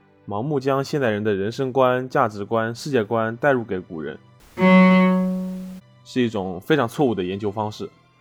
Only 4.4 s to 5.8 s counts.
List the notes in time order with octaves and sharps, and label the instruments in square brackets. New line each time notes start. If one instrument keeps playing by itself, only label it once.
[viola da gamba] F#3